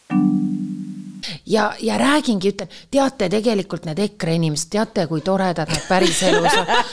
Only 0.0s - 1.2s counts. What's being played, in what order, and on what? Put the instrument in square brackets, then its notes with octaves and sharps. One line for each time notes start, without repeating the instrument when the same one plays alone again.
[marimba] D#3 F#3 G3 B3 D4